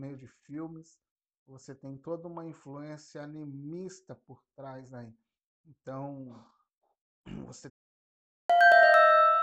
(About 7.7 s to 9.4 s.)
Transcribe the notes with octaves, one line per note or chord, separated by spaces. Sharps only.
F5
G6
E5
D#5
E6